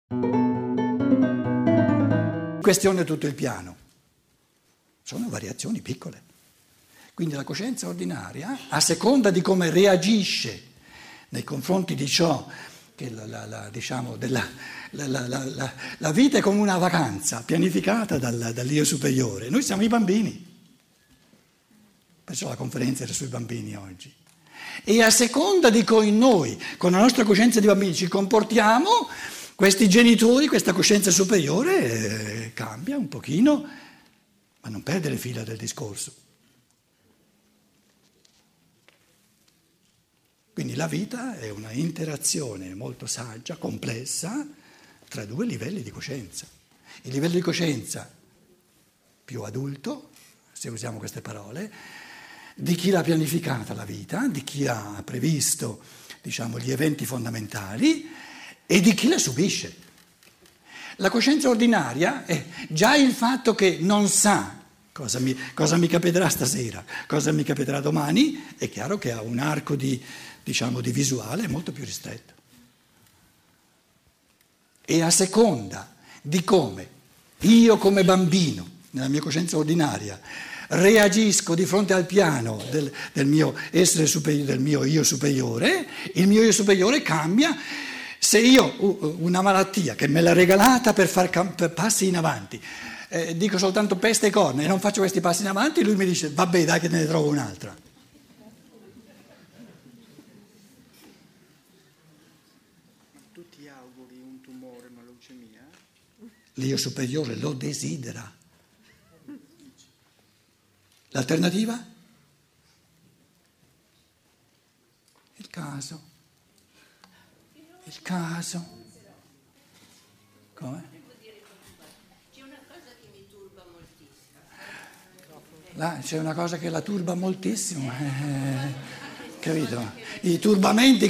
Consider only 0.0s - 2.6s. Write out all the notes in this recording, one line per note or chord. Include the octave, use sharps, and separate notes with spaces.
B2
A#4
B2 A4
B2
B2 A4
B2 C#4
C4
B2 D#4
B2
A2 E4
D#4
A2 D4
C#4
E3 D#4
E3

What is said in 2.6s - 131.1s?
questione tutto il piano. Sono variazioni piccole. Quindi la coscienza ordinaria, a seconda di come reagisce nei confronti di ciò che la, la, la, diciamo, della, la, vita è come una vacanza pianificata dal, dall'io superiore, noi siamo i bambini. Perciò la conferenza era sui bambini oggi. E a seconda di come noi, con la nostra coscienza di bambini, ci comportiamo, questi genitori, questa coscienza superiore eh, cambia un pochino, ma non perde le fila del discorso. Quindi la vita è una interazione molto saggia, complessa, tra due livelli di coscienza. Il livello di coscienza più adulto, se usiamo queste parole, di chi l'ha pianificata la vita, di chi ha previsto diciamo, gli eventi fondamentali e di chi la subisce. La coscienza ordinaria è già il fatto che non sa cosa mi, cosa mi capiterà stasera, cosa mi capiterà domani, è chiaro che ha un arco di, diciamo, di visuale molto più ristretto. E a seconda di come io come bambino, nella mia coscienza ordinaria, reagisco di fronte al piano del, del mio essere superiore, del mio io superiore, il mio io superiore cambia. Se io ho una malattia che me l'ha regalata per fare passi in avanti, eh, dico soltanto peste e corna e non faccio questi passi in avanti, lui mi dice vabbè dai che ne trovo un'altra. Tu ti auguri un tumore, una leucemia? L'io superiore lo desidera. L'alternativa? Il caso. Il caso. Come? C'è una cosa che mi turba moltissimo. Là c'è una cosa che la turba moltissimo. Eh, capito? I turbamenti